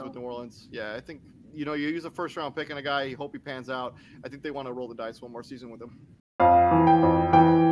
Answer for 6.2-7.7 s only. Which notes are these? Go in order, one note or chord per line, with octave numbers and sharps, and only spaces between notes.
F2 F5
E3
G5
F2
E3 G5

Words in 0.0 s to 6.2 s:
with New Orleans. Yeah, I think you know you use a first round pick on a guy. You hope he pans out. I think they want to roll the dice one more season with him.